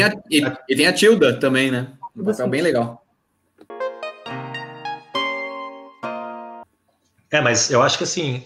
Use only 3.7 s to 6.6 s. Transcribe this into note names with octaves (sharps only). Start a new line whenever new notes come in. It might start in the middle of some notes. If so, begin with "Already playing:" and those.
Already playing: A#3 F4 G#4 C#5
C5
D#5
C3 D#3 A#3 A#5
A#5
G#5
A#3 C#4 G4 C#5 C6
A#3 F4 C5 D#5